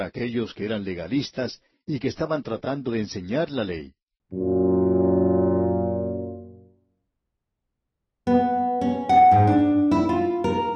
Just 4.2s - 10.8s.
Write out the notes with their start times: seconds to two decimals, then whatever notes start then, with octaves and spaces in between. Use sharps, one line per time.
4.33 F#2 A#2
8.27 B3
8.81 C#4
9.09 F#5
9.31 G#2
9.47 D4
9.91 E4
10.09 F4
10.44 A#4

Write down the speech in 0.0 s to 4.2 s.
aquellos que eran legalistas y que estaban tratando de enseñar la ley.